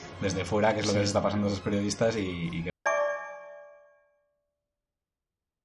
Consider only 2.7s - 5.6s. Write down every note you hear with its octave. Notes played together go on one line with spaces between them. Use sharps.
D5 E5 G#5 C#6 D6